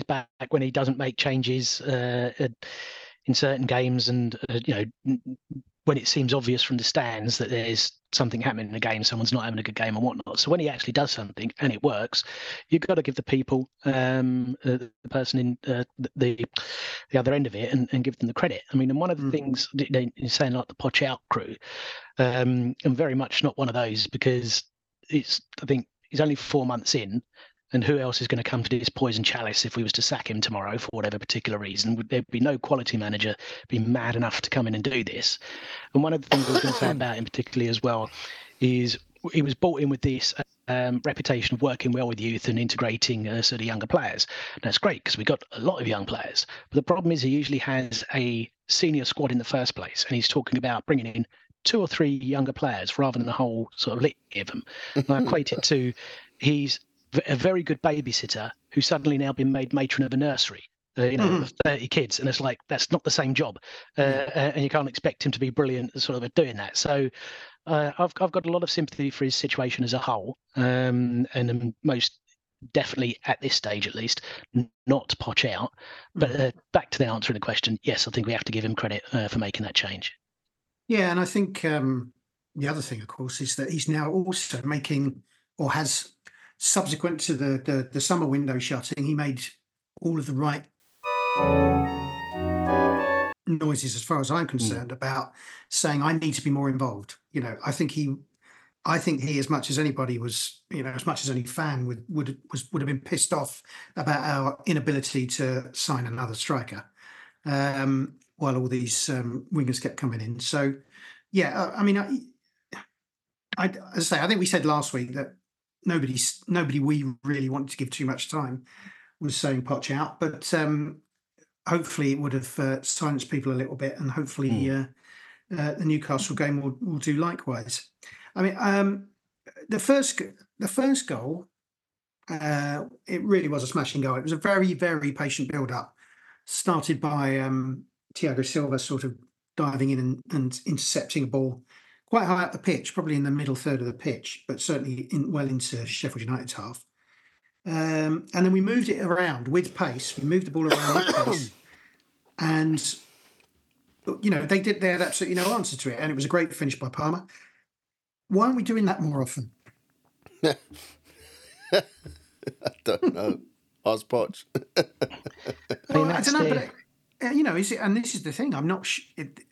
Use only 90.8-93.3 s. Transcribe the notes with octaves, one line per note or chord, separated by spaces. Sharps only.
B4 D5 D#6
E2 C#3 F#3 C#4 F#4 A4
A#5
F2 D#4 F#4
C#4 D#4 G4 B4 D5 G#5
C#5 A5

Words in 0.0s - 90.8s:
back when he doesn't make changes uh, in certain games, and uh, you know when it seems obvious from the stands that there's something happening in the game, someone's not having a good game and whatnot. So when he actually does something and it works, you've got to give the people, um, uh, the person in uh, the the other end of it, and, and, give them the credit. I mean, and one of the mm. things you're saying like the Poch out crew, um, I'm very much not one of those because it's I think he's only four months in, and who else is going to come to this poison chalice if we was to sack him tomorrow for whatever particular reason? Would there be no quality manager be mad enough to come in and do this? And one of the things I was going to say about him particularly as well is he was brought in with this um, reputation of working well with youth and integrating uh, sort of younger players. That's great because we've got a lot of young players. But the problem is he usually has a senior squad in the first place, and he's talking about bringing in two or three younger players rather than the whole sort of litany of them. And I equate it to he's a very good babysitter who's suddenly now been made matron of a nursery. Uh, you know, mm. 30 kids, and it's like that's not the same job, uh, mm. and you can't expect him to be brilliant sort of at doing that. So, uh, I've I've got a lot of sympathy for his situation as a whole, um, and most definitely at this stage at least not Poch out. But mm. uh, back to the answer the question, yes, I think we have to give him credit uh, for making that change. Yeah, and I think um, the other thing, of course, is that he's now also making, or has, subsequent to the the, the summer window shutting, he made all of the right